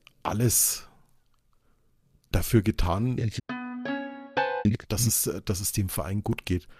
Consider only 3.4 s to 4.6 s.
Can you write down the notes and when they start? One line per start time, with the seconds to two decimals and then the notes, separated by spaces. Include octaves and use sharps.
3.49 B3
3.85 C#4 C#5
4.37 B4 C5 F#5 G#5 A5